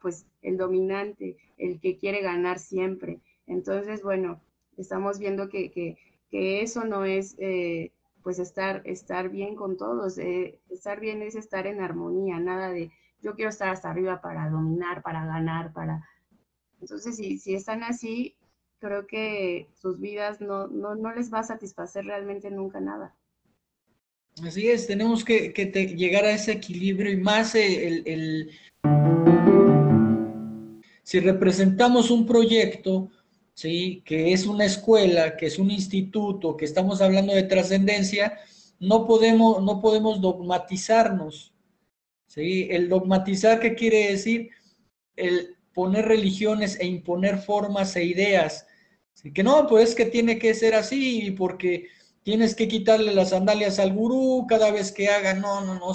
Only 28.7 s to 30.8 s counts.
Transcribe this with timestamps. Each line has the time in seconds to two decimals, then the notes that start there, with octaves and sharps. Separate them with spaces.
28.84 D3
29.05 E3
29.26 F3
29.47 G3
29.67 D3
29.90 A2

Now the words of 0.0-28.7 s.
Pues el dominante, el que quiere ganar siempre. Entonces, bueno, estamos viendo que, que, que eso no es... Eh, pues estar, estar bien con todos, eh, estar bien es estar en armonía, nada de, yo quiero estar hasta arriba para dominar, para ganar, para... Entonces, si, si están así, creo que sus vidas no, no, no les va a satisfacer realmente nunca nada. Así es, tenemos que, llegar a ese equilibrio y más el, el,